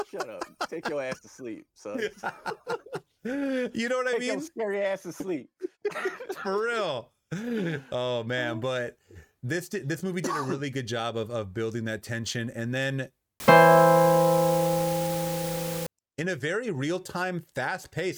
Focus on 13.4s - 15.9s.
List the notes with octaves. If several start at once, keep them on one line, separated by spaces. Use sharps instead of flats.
E3 C5